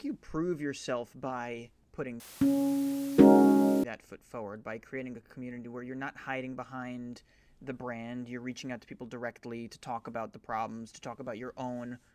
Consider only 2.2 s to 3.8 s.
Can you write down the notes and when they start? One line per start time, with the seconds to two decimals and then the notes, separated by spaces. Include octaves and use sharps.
2.41 C#4
3.18 G#3 C#4 D#4 F#4 A#4